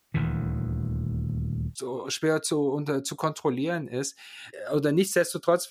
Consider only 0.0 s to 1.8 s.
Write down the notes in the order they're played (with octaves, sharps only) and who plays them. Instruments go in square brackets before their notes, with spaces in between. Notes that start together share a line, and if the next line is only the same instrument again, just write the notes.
[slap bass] D#1 D2 D#3 E3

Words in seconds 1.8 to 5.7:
so schwer zu, unter, zu kontrollieren ist. Oder nichtsdestotrotz